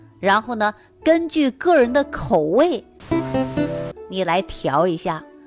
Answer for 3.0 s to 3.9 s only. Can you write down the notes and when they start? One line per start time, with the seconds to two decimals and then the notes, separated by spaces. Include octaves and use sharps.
3.11 C3 E4
3.34 C4
3.57 E3 D4